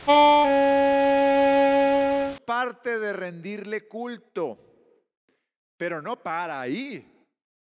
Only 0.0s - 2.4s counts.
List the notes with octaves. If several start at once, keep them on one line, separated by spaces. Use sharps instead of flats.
D4
C#4